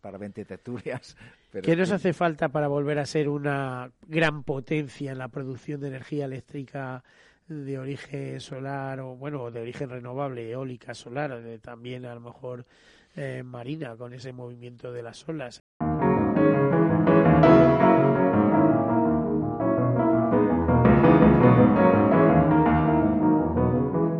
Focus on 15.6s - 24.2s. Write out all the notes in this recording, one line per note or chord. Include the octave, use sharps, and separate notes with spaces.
D#2
C#3 F#3 A#3
G#2
D#3 G#3 C#4
C#3
E3 G#3
G#2
E3 G#3 C#4
D#2
C#3 F#3 B3 E4
C#3
F#3 A#3 E4
C#3
F#3 A#3 C#4
G#2
D#3 A#3 C#4 E4
A#2
A#3 E4
D#2
D#3 G#3
A#2
F#3 C#4 E4
B2
A#3 E4
A#2
G#3 B3 D#4
E2
B2 A#3
C#2
C#3 E3 B3 D#4
C#2
B2 F#3 B3
G#2
F#3 A#3 C#4
G#2
E3 G#3 C#4 E4
D#2
D#3 A#3
D#2
D#3 A#3 E4
G#2
D#3 F#3 A#3 D#4
E2
B2 F#3 B3
C#3
E3 G#3